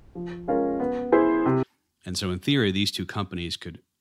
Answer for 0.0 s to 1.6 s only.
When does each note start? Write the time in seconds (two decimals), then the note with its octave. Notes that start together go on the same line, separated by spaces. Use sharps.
0.15 F3
0.47 G#3 C#4 F4 A#4
0.80 B3
1.12 E4 G#4 C5
1.46 C3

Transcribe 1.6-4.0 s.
And so, in theory, these two companies could